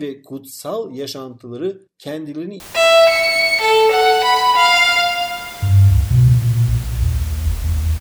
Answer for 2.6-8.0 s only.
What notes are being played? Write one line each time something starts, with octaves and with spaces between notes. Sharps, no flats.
E5
C#7
A4
F#5
B5
F5
G2
C#2
B2
A#2
A#1
D#2
F#1
D#2